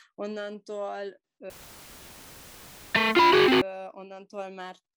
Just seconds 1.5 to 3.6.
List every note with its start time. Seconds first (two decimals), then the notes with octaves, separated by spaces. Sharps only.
2.96 A3
3.17 F4 B5
3.33 F#4 G#4
3.48 C4 F#4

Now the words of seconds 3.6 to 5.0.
onnantól már